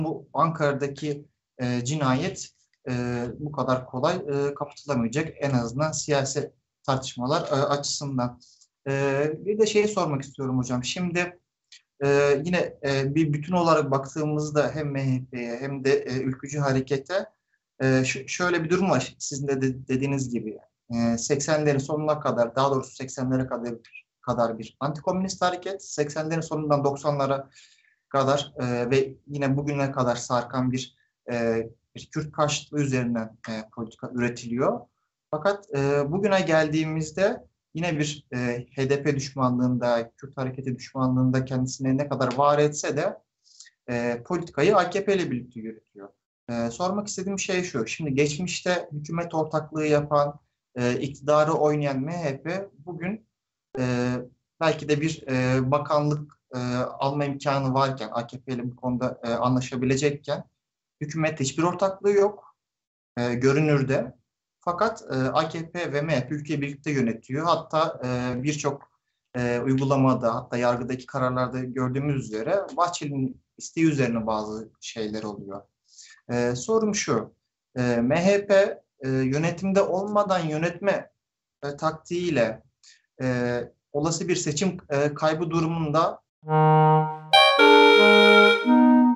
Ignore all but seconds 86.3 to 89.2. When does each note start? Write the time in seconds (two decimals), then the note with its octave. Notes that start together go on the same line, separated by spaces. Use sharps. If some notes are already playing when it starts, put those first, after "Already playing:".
86.45 D#3
87.33 C#5 D#5 G5
87.59 D4 G#4 A#4
87.97 G#3
88.65 B3 D#4